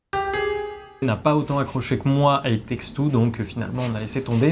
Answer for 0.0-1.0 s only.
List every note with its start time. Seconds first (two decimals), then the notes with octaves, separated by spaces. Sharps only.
0.13 G4
0.34 G#4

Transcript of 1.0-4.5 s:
n'a pas autant accroché que moi Takes Two, donc euh, finalement on a laissé tomber,